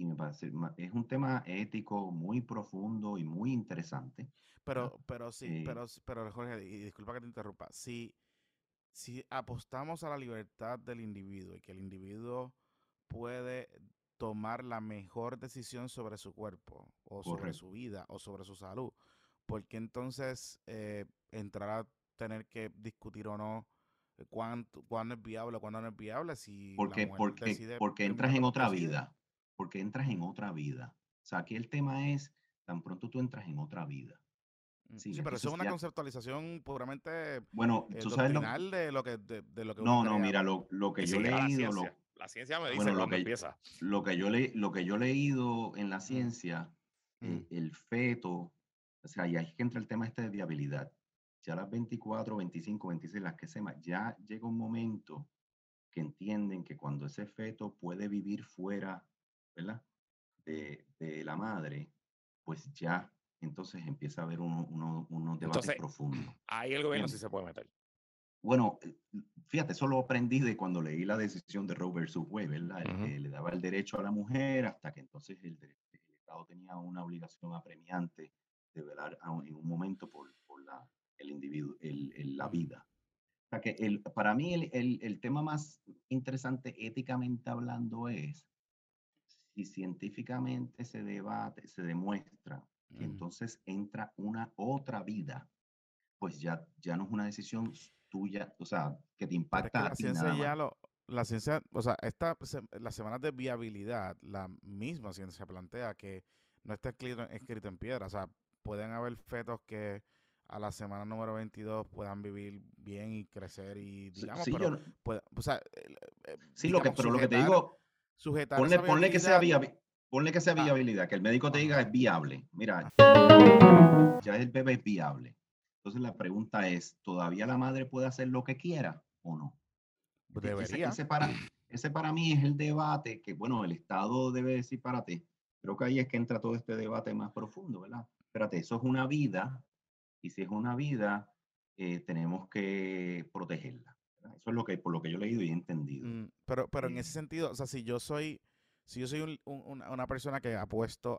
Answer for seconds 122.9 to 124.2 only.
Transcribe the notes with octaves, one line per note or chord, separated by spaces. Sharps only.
C#4
G#3 D4
G#3 D#4
B3
G3 A#3
F#3 B3
F3
E3
D#3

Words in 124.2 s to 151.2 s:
ya el bebé es viable. Entonces la pregunta es, ¿todavía la madre puede hacer lo que quiera? O no. Debería. Ese, para, ese para mí es el debate que, bueno, el Estado debe decir para ti. Creo que ahí es que entra todo este debate más profundo, ¿verdad? Espérate, eso es una vida y si es una vida, eh, tenemos que protegerla. Eso es lo que, por lo que yo he leído y he entendido. Mm, pero, pero en ese eh. sentido, o sea, si yo soy, si yo soy una persona que ha puesto